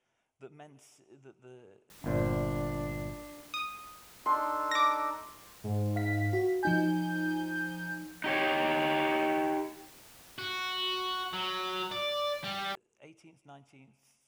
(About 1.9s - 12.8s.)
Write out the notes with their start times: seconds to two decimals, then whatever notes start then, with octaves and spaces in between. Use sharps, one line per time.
2.04 G1 A#2 D4 C5
3.54 D#6
4.26 D4 D#4 A4 C6
4.71 D6 A#6
5.64 G#2
5.96 F5 B6
6.33 F#4
6.63 F3 D#4 G#5 G6
8.24 D#4 G4 C#5
10.39 F#4
11.33 F#3
11.91 D5
12.44 G3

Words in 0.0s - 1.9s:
that meant that the